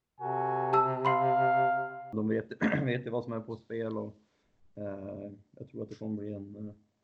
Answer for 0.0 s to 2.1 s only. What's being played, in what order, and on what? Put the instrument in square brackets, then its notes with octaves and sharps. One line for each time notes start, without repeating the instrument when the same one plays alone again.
[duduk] C3 [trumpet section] F#4 A4 G#5
[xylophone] G4 A5 E6
[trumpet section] F5 [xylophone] B5 C6 C7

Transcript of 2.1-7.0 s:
De vet, vet ju vad som är på spel och eh, jag tror att det kommer bli en eh,